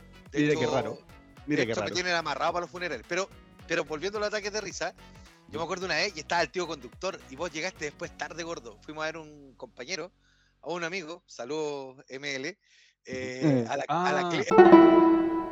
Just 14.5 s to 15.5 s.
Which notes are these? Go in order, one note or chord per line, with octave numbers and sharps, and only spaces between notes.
A4
F#4
F4
E4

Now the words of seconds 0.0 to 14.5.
De Mira hecho- qué raro. Mira de qué hecho, me raro. tienen amarrado para los funerales. Pero, pero volviendo al ataque de risa, yo me acuerdo una vez y estaba el tío conductor y vos llegaste después tarde, gordo. Fuimos a ver un compañero, a un amigo, saludos ML, eh, a, la, a la